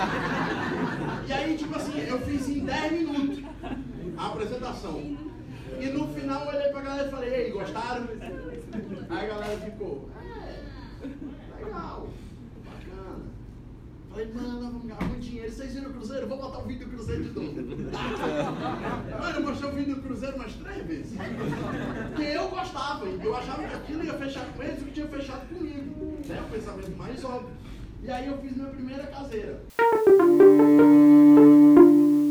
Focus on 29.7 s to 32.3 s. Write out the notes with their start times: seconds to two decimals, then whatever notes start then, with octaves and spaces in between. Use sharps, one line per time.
29.79 A#4
29.92 A4
30.07 G4
30.19 D3 F4
30.40 G4
30.59 A4
30.79 A#4
31.37 A4
31.77 F4